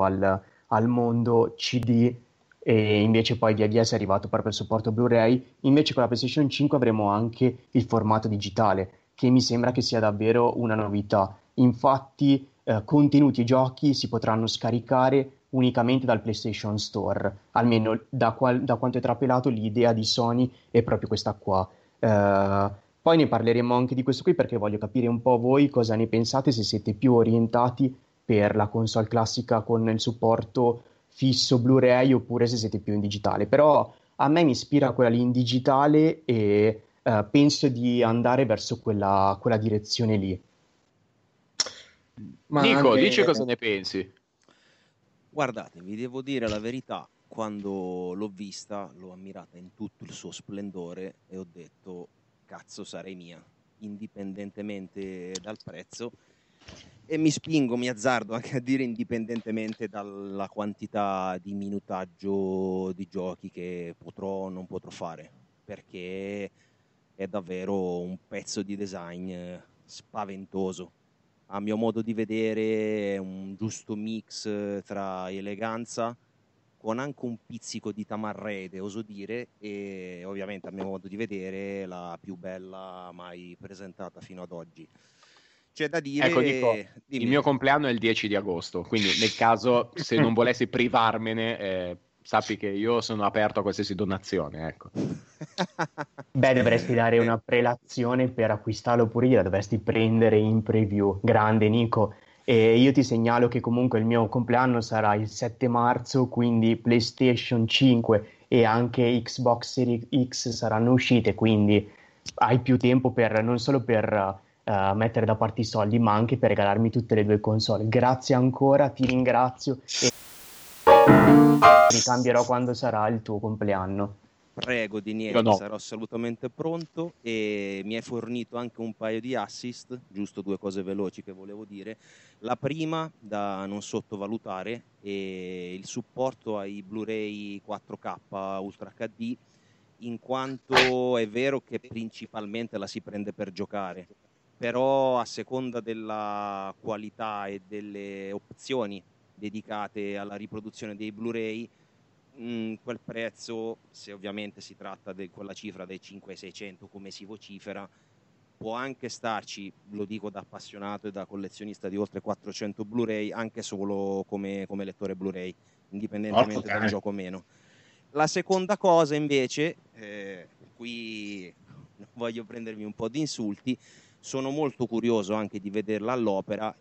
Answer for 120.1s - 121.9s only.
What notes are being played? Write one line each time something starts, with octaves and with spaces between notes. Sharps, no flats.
A#4 C#5 D5 G#5
E1 A#1 D3
D3 A#3
D#5 F5 G5 C6 D6 D#6